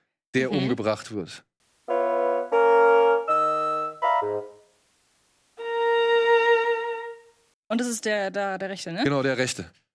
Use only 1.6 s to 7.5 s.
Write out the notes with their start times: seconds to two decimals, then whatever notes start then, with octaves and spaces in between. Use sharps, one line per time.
1.89 B3 E4 F4 B4 C#5
2.52 A#3 C#4 A#4
3.28 D#3 D#5 E6
4.02 D5 E5 F5 A#5 B5
4.21 G#2
5.63 A#4 A#5